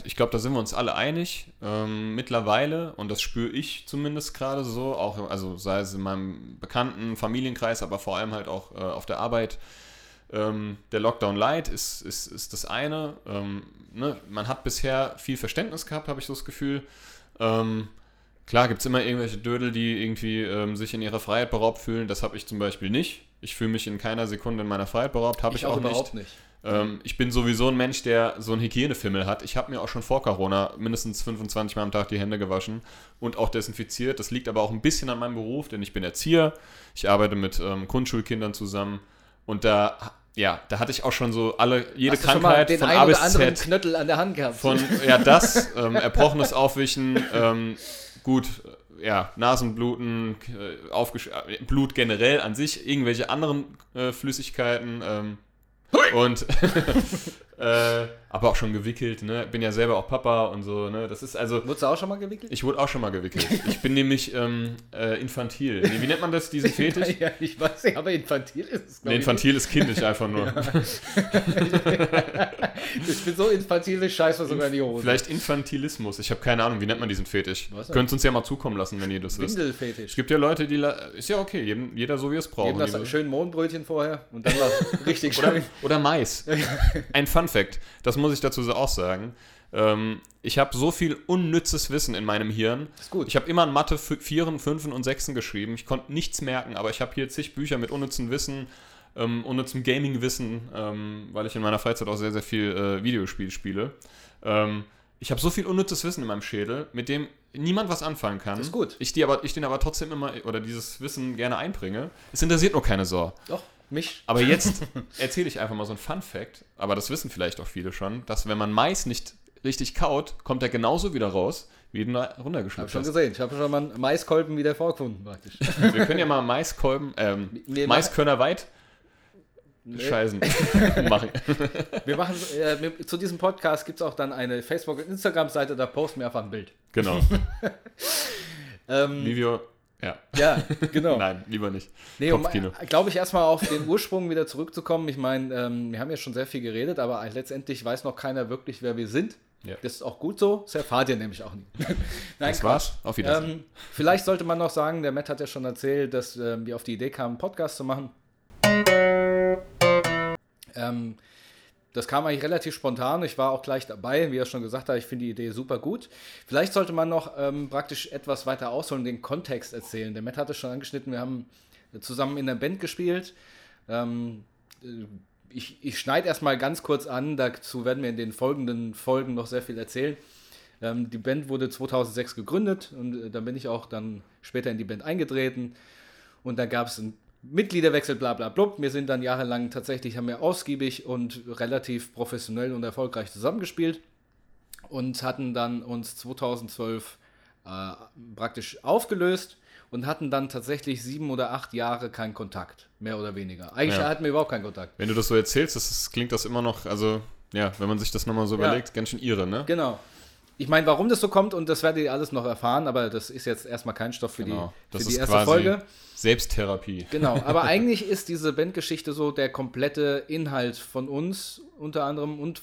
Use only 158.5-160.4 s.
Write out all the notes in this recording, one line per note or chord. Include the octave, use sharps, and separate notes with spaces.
G#3
F#3
F3
E3